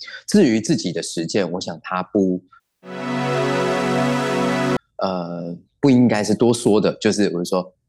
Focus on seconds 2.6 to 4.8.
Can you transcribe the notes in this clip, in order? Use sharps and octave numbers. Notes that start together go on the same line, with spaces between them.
C#3 F#3 B3 E5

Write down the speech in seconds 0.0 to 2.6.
至于自己的实践，我想它不